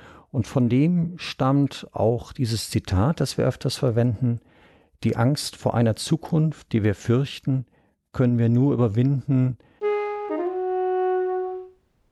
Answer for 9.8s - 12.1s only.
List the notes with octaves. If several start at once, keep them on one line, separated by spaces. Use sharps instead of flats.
G#4
D#4
F4
F#4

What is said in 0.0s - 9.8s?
Und von dem stammt auch dieses Zitat, das wir öfters verwenden. Die Angst vor einer Zukunft, die wir fürchten, können wir nur überwinden